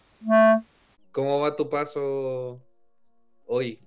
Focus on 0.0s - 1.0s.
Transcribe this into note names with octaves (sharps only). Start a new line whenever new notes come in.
A3